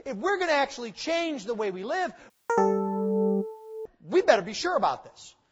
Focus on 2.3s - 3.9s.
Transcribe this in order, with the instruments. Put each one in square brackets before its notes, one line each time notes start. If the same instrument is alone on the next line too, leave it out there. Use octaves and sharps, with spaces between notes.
[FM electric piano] A#4
[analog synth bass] G3 [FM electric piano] A4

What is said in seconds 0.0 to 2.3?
If we're going to actually change the way we live,